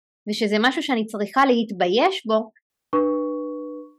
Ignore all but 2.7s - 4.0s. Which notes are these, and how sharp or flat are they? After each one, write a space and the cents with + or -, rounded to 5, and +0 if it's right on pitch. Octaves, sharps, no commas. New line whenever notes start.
D4 +30 B4 -10 C#6 +10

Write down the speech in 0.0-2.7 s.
ושזה משהו שאני צריכה להתבייש בו